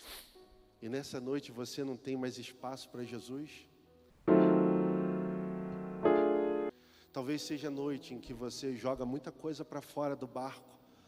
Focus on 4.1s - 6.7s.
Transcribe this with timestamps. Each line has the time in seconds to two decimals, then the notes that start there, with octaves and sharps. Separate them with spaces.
4.28 D#3 F#3 A3 C4 F4
6.03 A3 D4 F4 G#4